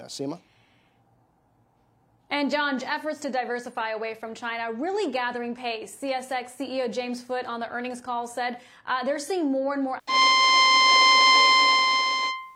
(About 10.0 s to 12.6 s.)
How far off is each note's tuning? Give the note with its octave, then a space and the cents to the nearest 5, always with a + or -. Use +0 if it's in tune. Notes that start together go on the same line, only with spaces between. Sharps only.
C6 -5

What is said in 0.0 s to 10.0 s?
Seema? And John, efforts to diversify away from China really gathering pace. CSX CEO James Foote on the earnings call said uh, they're seeing more and more